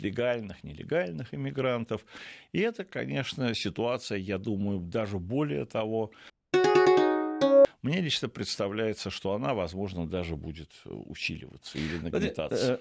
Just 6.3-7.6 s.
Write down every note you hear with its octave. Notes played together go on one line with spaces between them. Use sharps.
F#4
G#4
F#4
F#4
D#4
C#4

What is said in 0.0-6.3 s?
легальных, нелегальных иммигрантов. И это, конечно, ситуация, я думаю, даже более того,